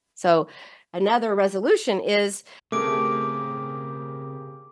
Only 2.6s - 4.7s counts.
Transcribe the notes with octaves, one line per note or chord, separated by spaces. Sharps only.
C#3 A3 C4 G4 G#4 A#4 D6 D7